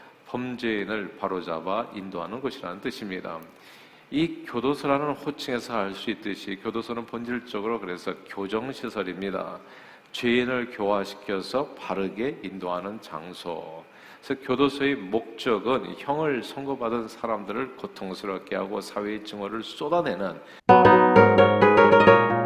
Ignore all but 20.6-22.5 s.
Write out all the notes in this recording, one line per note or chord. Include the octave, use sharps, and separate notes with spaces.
F#3 B3
B3 D#4
F#3
G#2 A#4 C#5
G#2 A#4 C#5
G#3 G#4 B4
A#4 C#5
G#3
A#4 C#5
D#5
A#2 A#4 C#5
A#2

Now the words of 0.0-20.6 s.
범죄인을 바로잡아 인도하는 것이라는 뜻입니다. 이 교도소라는 호칭에서 알 수 있듯이 교도소는 본질적으로 그래서 교정시설입니다. 죄인을 교화시켜서 바르게 인도하는 장소. 그래서 교도소의 목적은 형을 선고받은 사람들을 고통스럽게 하고 사회의 증오를 쏟아내는